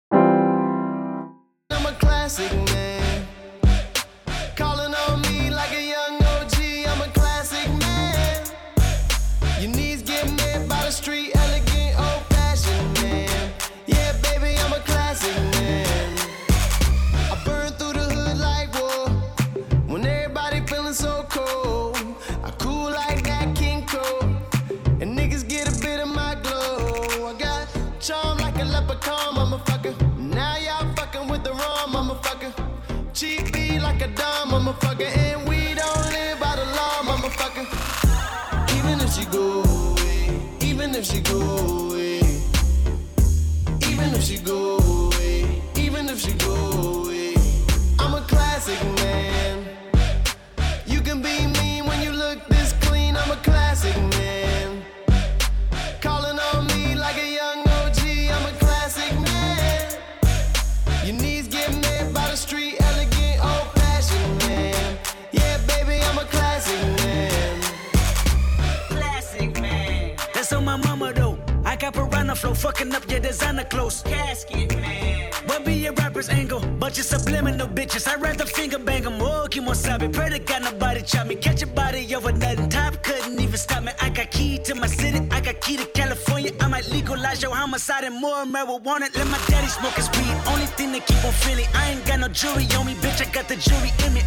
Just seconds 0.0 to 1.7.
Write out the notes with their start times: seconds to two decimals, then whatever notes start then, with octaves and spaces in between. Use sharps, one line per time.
0.11 E3 G3 C4 F4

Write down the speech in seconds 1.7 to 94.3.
I'm a classic man. Cheap beat like a dime, motherfucker. And we don't live by the law, motherfucker. Even if she go away, even if she go away, even if she go away, even if she go away, I'm a classic man. Piranha flow, fucking up your designer clothes. Casket man. Your rapper's angle? But you subliminal bitches. I'd rather finger bang them. Oh, Kemosabe. Pray to God nobody chop me. Catch a body over nothing. Top couldn't even stop me. I got key to my city. I got key to California. I might legalize your homicide and more marijuana. Let my daddy smoke his weed. Only thing that keep on feeling. I ain't got no jury on me, bitch. I got the jury in me.